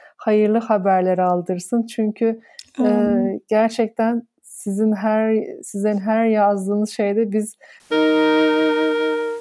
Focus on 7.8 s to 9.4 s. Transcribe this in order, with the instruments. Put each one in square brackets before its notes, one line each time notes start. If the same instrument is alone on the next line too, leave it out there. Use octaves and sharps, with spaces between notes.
[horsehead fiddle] D#4 [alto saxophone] A#4